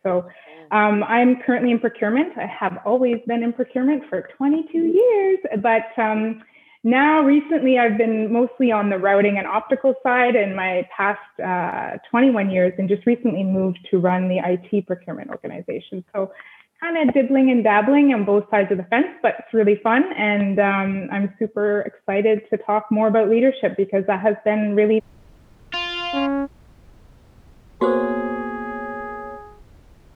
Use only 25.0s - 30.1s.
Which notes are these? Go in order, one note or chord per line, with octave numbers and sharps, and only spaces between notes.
F4
C#4
A#3 B3 F#4 G#4 C5 C#5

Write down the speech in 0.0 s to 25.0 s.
So um, I'm currently in procurement. I have always been in procurement for 22 years, but um, now recently I've been mostly on the routing and optical side in my past uh, 21 years and just recently moved to run the IT procurement organization. So kind of dibbling and dabbling on both sides of the fence, but it's really fun. And um, I'm super excited to talk more about leadership because that has been really